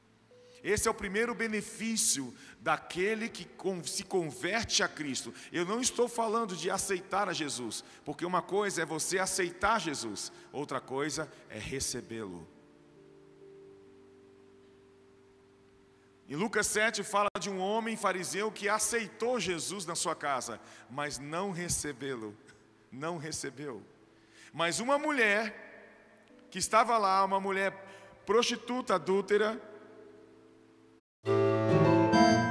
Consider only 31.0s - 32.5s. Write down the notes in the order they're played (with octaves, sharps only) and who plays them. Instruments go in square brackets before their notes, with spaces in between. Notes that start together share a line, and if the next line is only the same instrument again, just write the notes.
[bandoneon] A2 [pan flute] G4
[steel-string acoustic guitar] D#3 G4 D5 [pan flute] F#4
[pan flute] E4 [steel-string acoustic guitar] C5 A5
[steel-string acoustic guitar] A3 A#3 [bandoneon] E4 G6 [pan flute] F5
[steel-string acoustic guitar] A#2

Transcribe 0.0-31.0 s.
Esse é o primeiro benefício daquele que se converte a Cristo. Eu não estou falando de aceitar a Jesus, porque uma coisa é você aceitar Jesus, outra coisa é recebê-lo. Em Lucas 7 fala de um homem fariseu que aceitou Jesus na sua casa, mas não recebê-lo, não recebeu. Mas uma mulher que estava lá, uma mulher prostituta, adúltera,